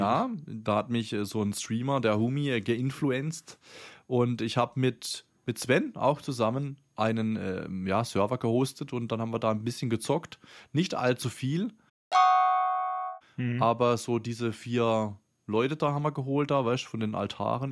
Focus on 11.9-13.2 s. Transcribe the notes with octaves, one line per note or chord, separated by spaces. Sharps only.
E5 F#5 G5 C#6 D#6